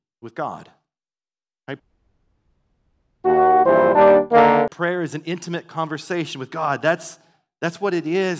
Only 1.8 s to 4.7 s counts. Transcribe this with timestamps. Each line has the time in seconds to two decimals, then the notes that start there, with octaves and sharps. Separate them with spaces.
3.25 D#2 F#4
3.66 A#1 G2 E3 E4 C5
3.95 D#2 G3 D4
4.32 D3 D#3 A#3